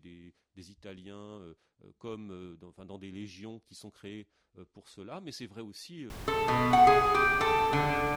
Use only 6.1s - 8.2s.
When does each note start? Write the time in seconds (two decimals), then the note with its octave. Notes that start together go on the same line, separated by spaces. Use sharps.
6.28 A4
6.48 B2
6.73 F#5
6.87 G#4
7.14 G4
7.41 A4
7.73 D3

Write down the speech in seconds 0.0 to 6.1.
Italiens, euh, comme dans, des légions qui sont créées pour cela, mais c'est vrai aussi